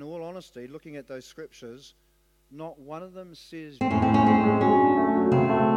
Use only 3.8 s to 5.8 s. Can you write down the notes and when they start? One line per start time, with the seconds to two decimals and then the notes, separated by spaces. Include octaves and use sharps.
3.81 C4
3.91 A2 C#4
4.02 C4
4.08 A2
4.14 C#4
4.26 G#3 C4
4.44 G#3
4.61 F#3 C#4
4.79 D4
4.97 A3
5.15 F#3
5.32 C#3 C4
5.49 A3